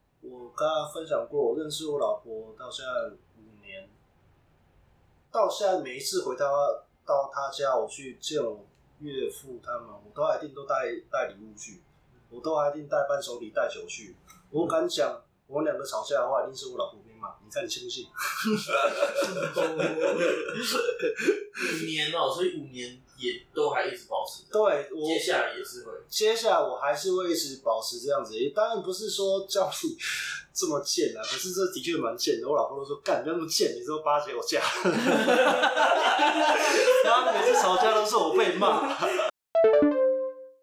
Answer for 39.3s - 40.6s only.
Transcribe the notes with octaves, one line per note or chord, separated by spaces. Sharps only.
E5
A4
D5
D4
C5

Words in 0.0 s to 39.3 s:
我刚刚分享过，我认识我老婆到现在五年，到现在每一次回到到她家，我去见我岳父他们，我都一定都带带礼物去，我都一定带伴手礼带酒去。我敢讲，我们两个吵架的话，一定是我老婆你看你信不信？五年哦，所以五年。也都还一直保持，对，我接下来也是会，接下来我还是会一直保持这样子。也当然不是说叫你这么贱啊，可是这的确蛮贱的。我老婆都说：“干，不要那么贱，你说巴结我嫁。”然后每次吵架都是我被骂，高